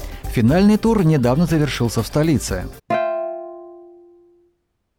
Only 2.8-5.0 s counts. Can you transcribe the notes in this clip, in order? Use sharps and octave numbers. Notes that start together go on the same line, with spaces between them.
F4 E5 G5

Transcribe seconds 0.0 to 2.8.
Финальный тур недавно завершился в столице.